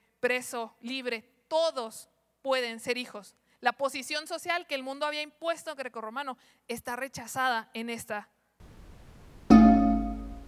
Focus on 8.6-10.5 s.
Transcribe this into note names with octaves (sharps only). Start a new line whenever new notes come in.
G1 A3 C#4 D#4 F5 D#6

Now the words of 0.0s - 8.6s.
preso, libre, todos pueden ser hijos. La posición social que el mundo había impuesto greco-romano está rechazada en, esta,